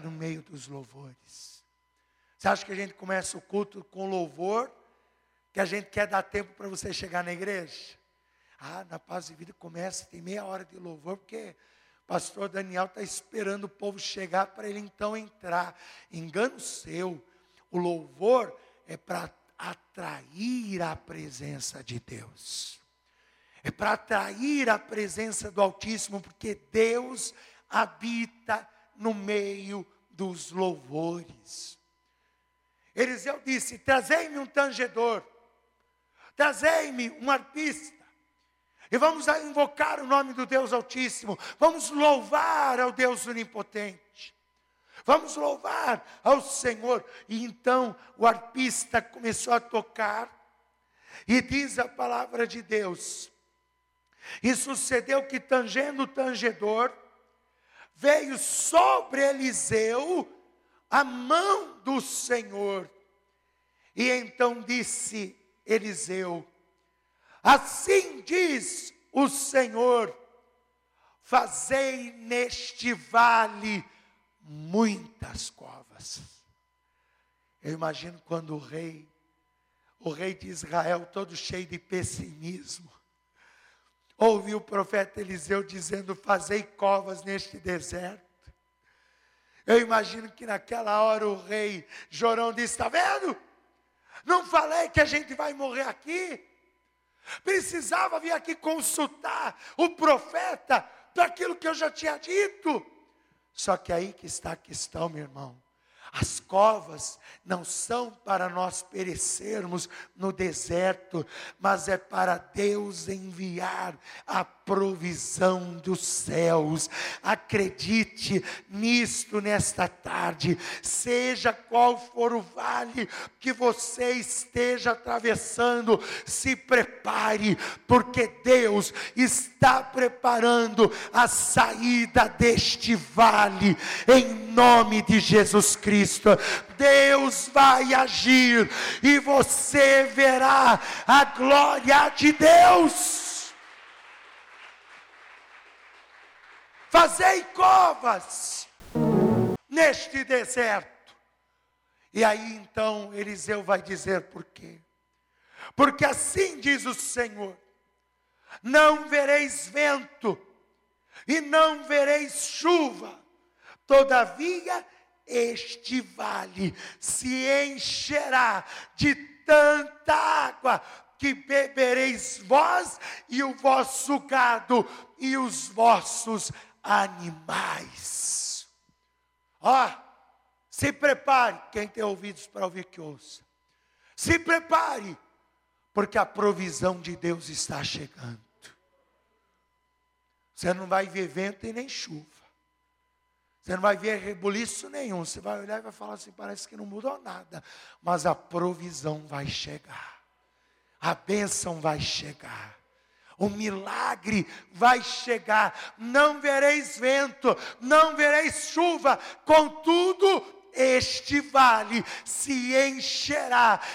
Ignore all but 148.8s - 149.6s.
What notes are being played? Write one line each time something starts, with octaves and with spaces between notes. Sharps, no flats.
D#3 A#3
A3
F#3 G#3
A3
A#2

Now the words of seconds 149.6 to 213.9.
neste deserto. E aí então Eliseu vai dizer por quê? Porque assim diz o Senhor: não vereis vento e não vereis chuva, todavia este vale se encherá de tanta água que bebereis vós e o vosso gado e os vossos animais. Ó, oh, se prepare, quem tem ouvidos para ouvir que ouça. Se prepare, porque a provisão de Deus está chegando. Você não vai ver vento e nem chuva. Você não vai ver rebuliço nenhum. Você vai olhar e vai falar assim: parece que não mudou nada. Mas a provisão vai chegar. A bênção vai chegar. O milagre vai chegar. Não vereis vento, não vereis chuva. Contudo, este vale se encherá